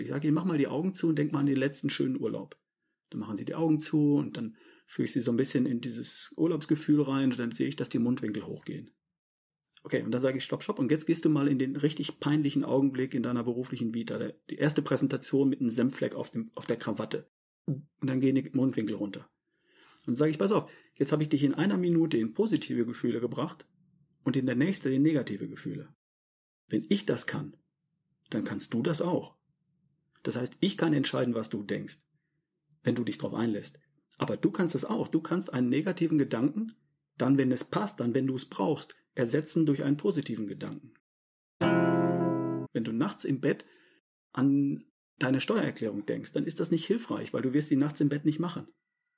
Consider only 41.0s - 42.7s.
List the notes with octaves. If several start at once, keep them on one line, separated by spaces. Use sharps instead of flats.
C3 F3 G#3 E4
E4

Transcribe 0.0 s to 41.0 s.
Ich sage, ich mach mal die Augen zu und denk mal an den letzten schönen Urlaub. Dann machen sie die Augen zu und dann führe ich sie so ein bisschen in dieses Urlaubsgefühl rein und dann sehe ich, dass die Mundwinkel hochgehen. Okay, und dann sage ich, stopp, stopp. Und jetzt gehst du mal in den richtig peinlichen Augenblick in deiner beruflichen Vita. Die erste Präsentation mit einem Senffleck auf, dem, auf der Krawatte. Und dann gehen die Mundwinkel runter. Und dann sage ich, pass auf, jetzt habe ich dich in einer Minute in positive Gefühle gebracht und in der nächste in negative Gefühle. Wenn ich das kann, dann kannst du das auch. Das heißt, ich kann entscheiden, was du denkst, wenn du dich darauf einlässt. Aber du kannst es auch. Du kannst einen negativen Gedanken, dann, wenn es passt, dann, wenn du es brauchst, ersetzen durch einen positiven Gedanken.